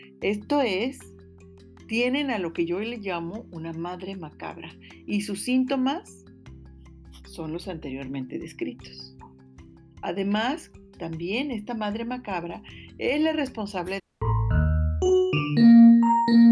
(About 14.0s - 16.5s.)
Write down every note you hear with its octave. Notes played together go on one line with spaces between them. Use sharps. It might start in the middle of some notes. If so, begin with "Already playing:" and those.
A1
D#2
F#4
D3
A#3
A#5
A#3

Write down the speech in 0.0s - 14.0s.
esto es, tienen a lo que yo le llamo una madre macabra y sus síntomas son los anteriormente descritos. Además, también esta madre macabra es la responsable